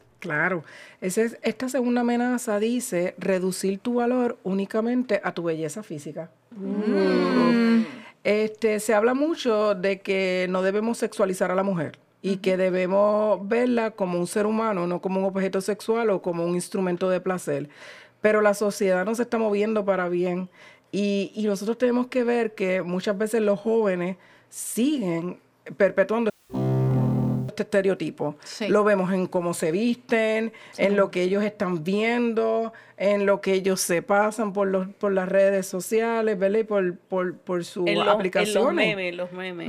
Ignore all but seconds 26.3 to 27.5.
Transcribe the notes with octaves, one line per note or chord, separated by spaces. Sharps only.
C2 C3
E1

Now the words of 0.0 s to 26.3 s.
Claro, Ese es- esta segunda amenaza dice reducir tu valor únicamente a tu belleza física. Este, se habla mucho de que no debemos sexualizar a la mujer y que debemos verla como un ser humano, no como un objeto sexual o como un instrumento de placer. Pero la sociedad no se está moviendo para bien y, y nosotros tenemos que ver que muchas veces los jóvenes siguen perpetuando